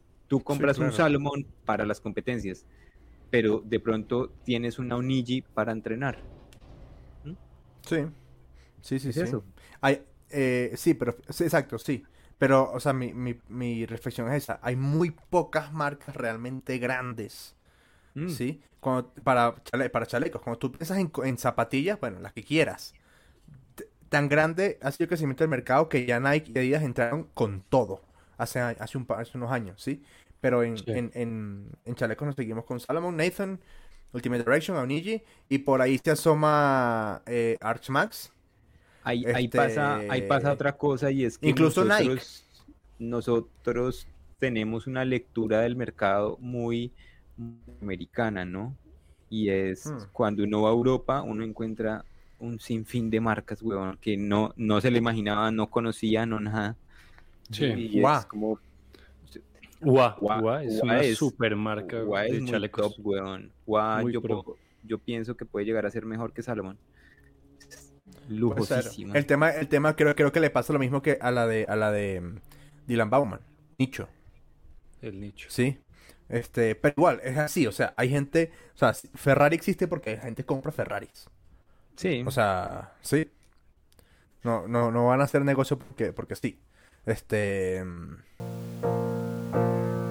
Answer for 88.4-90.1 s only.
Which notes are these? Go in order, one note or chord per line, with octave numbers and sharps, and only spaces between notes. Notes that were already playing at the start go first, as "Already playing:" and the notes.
Already playing: A#2 F3 A#3
A#2 F3 A#3
A#2 F3 A#3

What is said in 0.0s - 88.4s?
Tú compras un claro. Salomon para las competencias, pero de pronto tienes una Onigi para entrenar. Sí. Sí, sí, Es sí. eso. Hay, eh, sí, pero sí, exacto, sí. Pero, o sea, mi, mi, mi reflexión es esa. Hay muy pocas marcas realmente grandes. Mm. ¿Sí? Cuando, para, chale- para chalecos. Cuando tú piensas en, zapatillas, bueno, las que quieras. Tan grande ha sido el crecimiento del mercado que ya Nike y Adidas entraron con todo. Hace, hace, un, hace unos años, ¿sí? Pero en, Sí. en, en, en chalecos nos seguimos con Salomon, Nathan, Ultimate Direction, Aoniji. Y por ahí se asoma eh, Arch Max. Ahí, ahí Este- pasa, ahí pasa otra cosa y es que Incluso nosotros, nosotros tenemos una lectura del mercado muy americana, ¿no? Y es Hmm. cuando uno va a Europa, uno encuentra un sinfín de marcas, weón, que no, no se le imaginaba, no conocía, no nada. Sí. Y es como Ua, Ua- Ua es Ua una es- super marca Guau es de muy chalecos. top, weón. Guau, Muy yo, yo pienso que puede llegar a ser mejor que Salomón. Lujosísima. El tema, el tema creo, creo que le pasa lo mismo que a la de, a la de mm, Dylan Bauman. Nicho. El nicho. Sí. Este, pero igual, es así, o sea, hay gente, o sea, Ferrari existe porque la gente compra Ferraris. Sí. O sea, sí. No, no, no van a hacer negocio porque, porque sí. Este, mm,